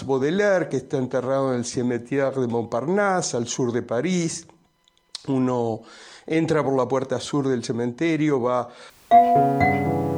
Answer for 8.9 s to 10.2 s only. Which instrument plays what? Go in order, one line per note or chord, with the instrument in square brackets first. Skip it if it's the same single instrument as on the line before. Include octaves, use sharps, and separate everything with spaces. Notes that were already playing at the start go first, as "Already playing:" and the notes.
[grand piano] B3 [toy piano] F5
[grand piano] C#3
[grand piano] G2 [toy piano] F#5
[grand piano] E3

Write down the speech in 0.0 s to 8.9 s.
Baudelaire, que está enterrado en el Cimetière de Montparnasse, al sur de París. Uno entra por la puerta sur del cementerio, va